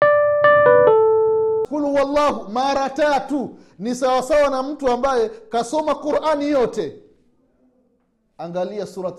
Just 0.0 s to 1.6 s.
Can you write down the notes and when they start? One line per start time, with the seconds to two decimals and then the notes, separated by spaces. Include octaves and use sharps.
0.02 D5
0.44 D5
0.66 B4
0.87 A4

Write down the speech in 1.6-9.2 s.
kul huwallahu mara tatu ni sawasawa na mtu ambaye kasoma qurani yote. Angalia surat